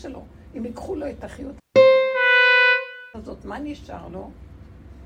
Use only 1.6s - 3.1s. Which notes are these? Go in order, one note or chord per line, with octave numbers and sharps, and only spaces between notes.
C5
B4